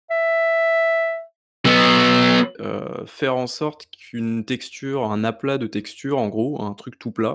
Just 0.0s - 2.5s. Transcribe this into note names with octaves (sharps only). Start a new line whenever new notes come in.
E5
F#3 B3 E6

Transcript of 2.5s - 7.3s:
heu, faire en sorte qu'une texture, un aplat de texture, en gros, un truc tout plat,